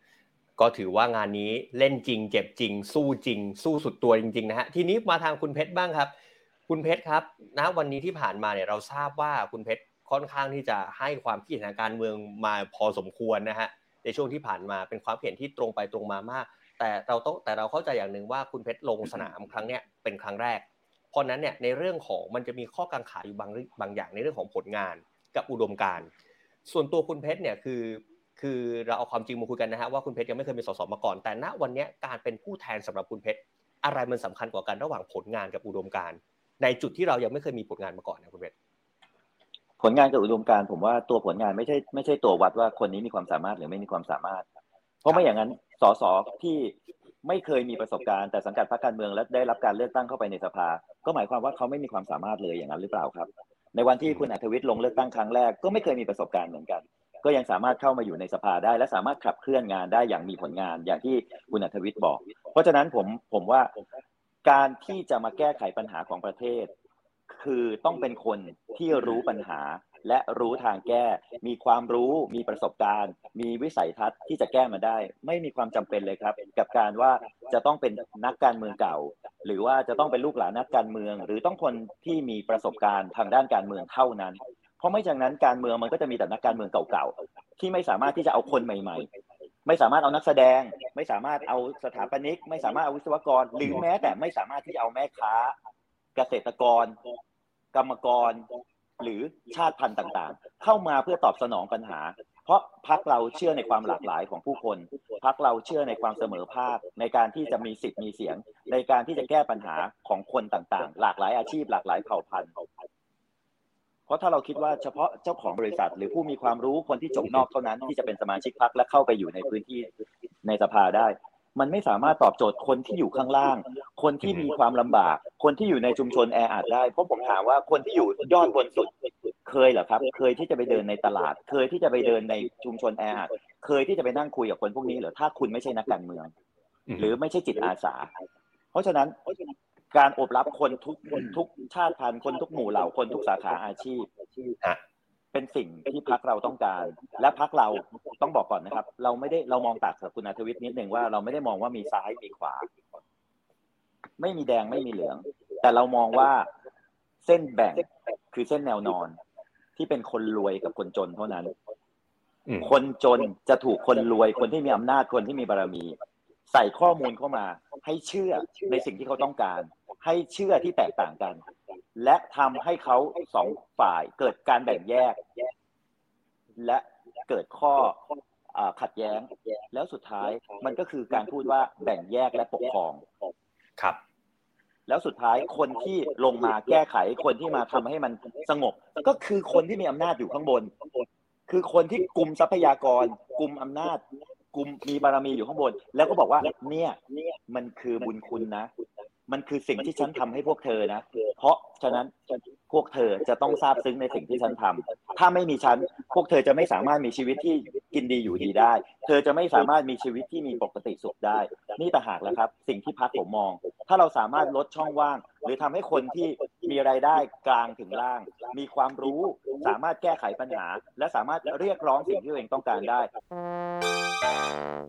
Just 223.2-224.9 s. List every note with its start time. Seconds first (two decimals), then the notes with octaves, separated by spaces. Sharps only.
223.32 F3
223.81 A4 G5 D6 D#6
224.22 D2 D#5 A5